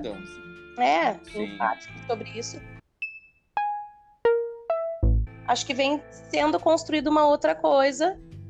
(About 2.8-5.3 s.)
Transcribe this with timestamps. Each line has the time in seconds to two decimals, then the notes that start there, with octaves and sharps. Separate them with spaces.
3.02 E7
3.57 G#5
4.25 A#4
4.70 E5
5.03 A1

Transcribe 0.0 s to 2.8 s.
Mudança. É, Sim. enfático sobre isso.